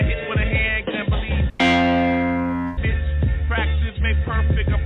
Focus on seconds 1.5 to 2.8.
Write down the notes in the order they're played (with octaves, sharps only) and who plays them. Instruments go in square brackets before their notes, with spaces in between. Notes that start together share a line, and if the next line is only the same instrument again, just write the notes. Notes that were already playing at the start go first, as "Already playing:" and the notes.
[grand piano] F2 [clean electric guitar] C5 F5 G5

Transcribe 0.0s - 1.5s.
hit with a hand. Can't believe,